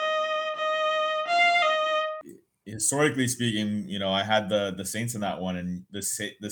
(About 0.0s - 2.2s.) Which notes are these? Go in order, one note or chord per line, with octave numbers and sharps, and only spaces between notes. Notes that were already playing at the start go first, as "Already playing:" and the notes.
Already playing: D#5
D#5
F5
D#5